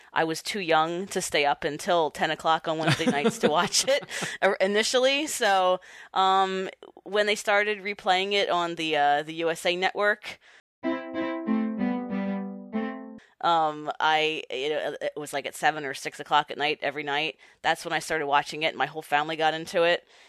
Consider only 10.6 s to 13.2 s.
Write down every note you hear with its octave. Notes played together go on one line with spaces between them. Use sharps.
C4 E4
C4 E4
A3 C4
G3 B3
G3 B3
A3 C4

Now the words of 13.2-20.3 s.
Um, I you know, it was like at seven or six o'clock at night every night. That's when I started watching it. My whole family got into it,